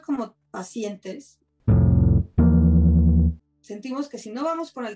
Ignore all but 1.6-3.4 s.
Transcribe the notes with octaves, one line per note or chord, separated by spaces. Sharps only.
C2 F2 A2
D#2 E3 F3 A#3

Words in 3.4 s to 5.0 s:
sentimos que si no vamos con el